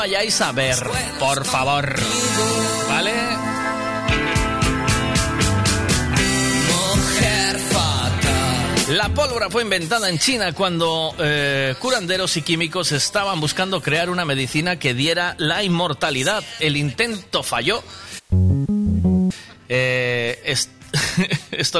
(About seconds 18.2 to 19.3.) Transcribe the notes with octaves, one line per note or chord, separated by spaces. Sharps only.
F#2
C#3
G#3
F2
F#3